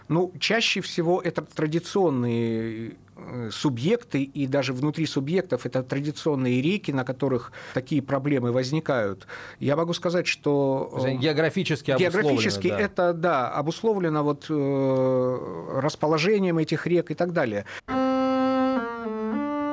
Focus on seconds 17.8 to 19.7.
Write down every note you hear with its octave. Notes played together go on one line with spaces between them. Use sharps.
C4
A#3
A3
D4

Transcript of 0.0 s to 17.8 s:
Ну, чаще всего это традиционные Э, субъекты, и даже внутри субъектов это традиционные реки, на которых такие проблемы возникают. Я могу сказать, что... Э, географически Географически да. это, да, обусловлено вот э, расположением этих рек и так далее.